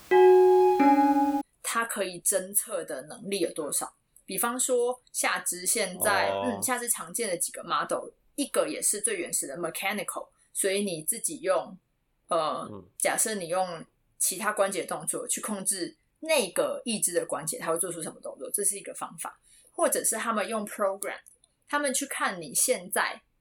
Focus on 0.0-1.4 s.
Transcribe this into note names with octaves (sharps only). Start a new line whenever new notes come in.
F#4 G#5
C#4 D4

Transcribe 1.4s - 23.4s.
它可以侦测的能力有多少？比方说下肢现在，哦、嗯，下肢常见的几个 model，一个也是最原始的 mechanical，所以你自己用。呃，假设你用其他关节动作去控制那个义肢的关节，它会做出什么动作？这是一个方法，或者是他们用 program，他们去看你现在